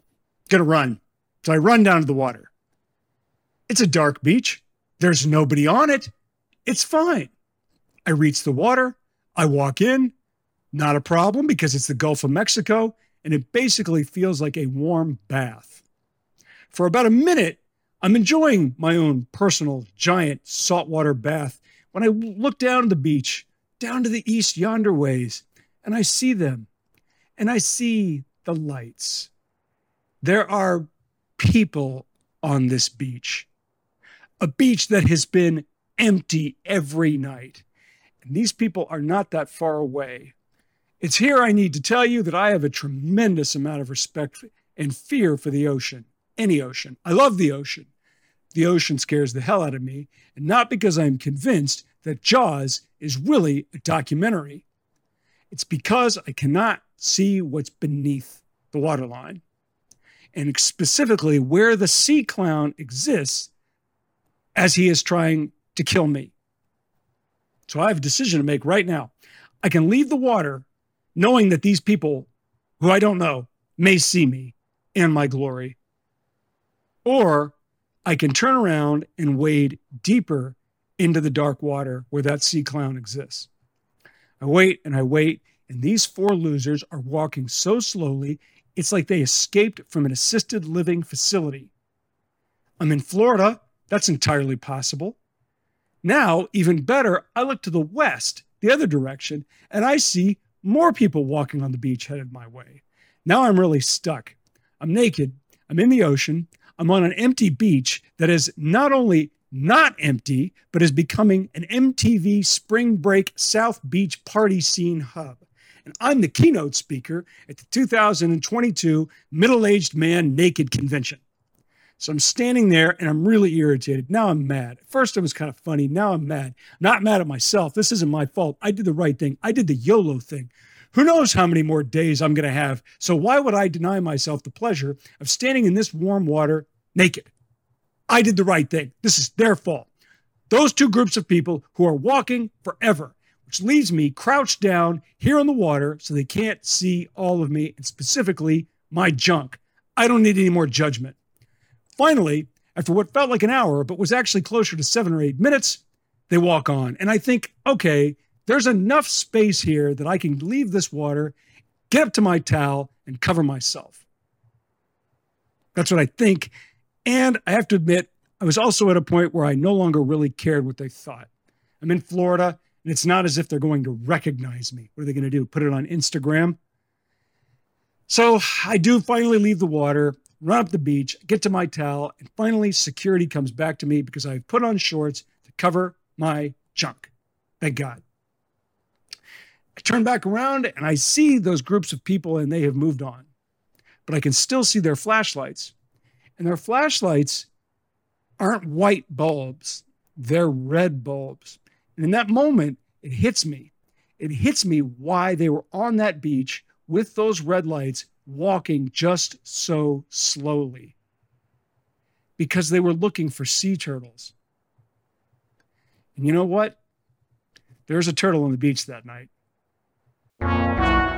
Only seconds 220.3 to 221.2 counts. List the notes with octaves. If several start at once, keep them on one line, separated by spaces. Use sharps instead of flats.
F2 A#2 C#4
B1 E4 F#4